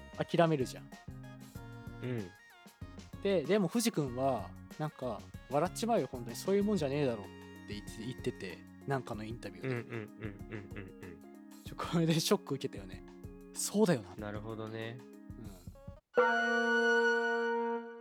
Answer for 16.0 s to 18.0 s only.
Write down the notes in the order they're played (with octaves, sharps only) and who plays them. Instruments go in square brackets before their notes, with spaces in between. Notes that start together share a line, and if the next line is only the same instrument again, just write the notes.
[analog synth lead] A#3 [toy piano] B4 [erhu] F#6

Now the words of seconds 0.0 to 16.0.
諦めるじゃん。うん。ででも藤君はなんか笑っちまうよ本当に。そういうもんじゃねえだろって言ってててなんかのインタビューうんうで、んうんうんうん。ちょこれでショック受けたよねそうだよな、うん。なるほどね。